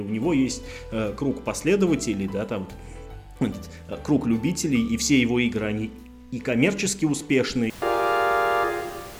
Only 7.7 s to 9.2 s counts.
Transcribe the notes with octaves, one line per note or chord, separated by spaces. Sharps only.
F4 G4 G#4 A#4 D5 F5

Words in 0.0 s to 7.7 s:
у него есть э, круг последователей, да, там этот, э, круг любителей, и все его игры, они и коммерчески успешные,